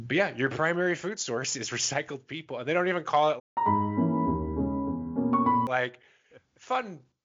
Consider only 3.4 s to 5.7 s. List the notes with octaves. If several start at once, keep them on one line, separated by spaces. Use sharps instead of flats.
A#5
G#2 B5
E3 A#3 C#4
D#2
C#3 G#3 C#4
E2
B2 A#3 C#4
C#6
A#2 B5